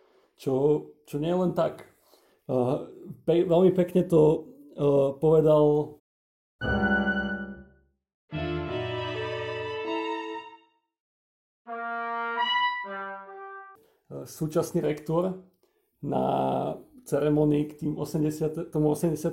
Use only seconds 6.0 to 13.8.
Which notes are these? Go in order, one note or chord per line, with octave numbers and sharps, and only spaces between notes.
C#2 G3 F#6
E2 D#3 D4 E4 F4 A4 E5
F#2 A#2 D#4 F#4 D5 B5
A4
E4 A#5 B5
A#3
B5
G3
G4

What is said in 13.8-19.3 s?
eh, súčasný rektor na ceremonii k tým 80, tomu 80.